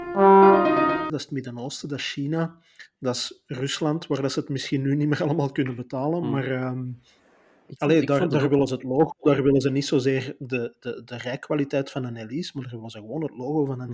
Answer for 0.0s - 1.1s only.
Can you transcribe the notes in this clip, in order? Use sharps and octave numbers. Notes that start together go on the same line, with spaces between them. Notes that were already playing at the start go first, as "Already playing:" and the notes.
Already playing: F4
G3
F4
D#4
D#4
D#4
D#4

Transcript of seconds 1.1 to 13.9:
dat is het Midden-Oosten, dat is China, dat is Rusland, waar dat ze het misschien nu niet meer allemaal kunnen betalen, Mm. maar... ehm, Ik vond- Allee, ik daar, willen ze het logo, daar willen ze niet zozeer de, de, de rijkwaliteit van een Elise, maar daar willen ze gewoon het logo van een